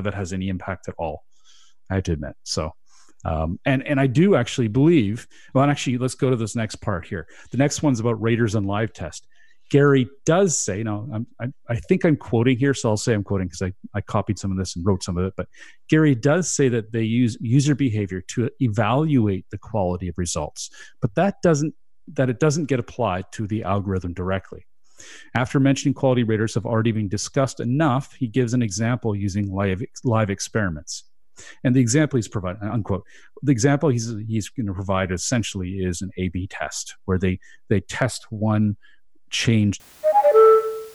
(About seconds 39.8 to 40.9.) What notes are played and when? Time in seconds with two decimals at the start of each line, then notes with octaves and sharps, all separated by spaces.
40.04 D#5
40.14 G#5
40.23 D5
40.33 A4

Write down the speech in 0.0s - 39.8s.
of it has any impact at all. I have to admit. So, um, and and I do actually believe. Well, actually, let's go to this next part here. The next one's about raters and live test. Gary does say, now I'm, I, I think I'm quoting here, so I'll say I'm quoting because I, I copied some of this and wrote some of it. But Gary does say that they use user behavior to evaluate the quality of results, but that doesn't that it doesn't get applied to the algorithm directly. After mentioning quality raters have already been discussed enough, he gives an example using live, live experiments. And the example he's providing, unquote, the example he's, he's going to provide essentially is an A B test where they, they test one change